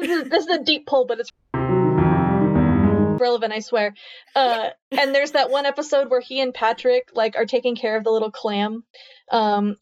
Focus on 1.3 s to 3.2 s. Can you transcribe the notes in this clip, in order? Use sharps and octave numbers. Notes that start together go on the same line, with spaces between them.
C3
F#3
D#3
F2
C3
G3
D#3
E2
G2
G#3
D#3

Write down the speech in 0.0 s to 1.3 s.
is a, this is a deep pull, but it's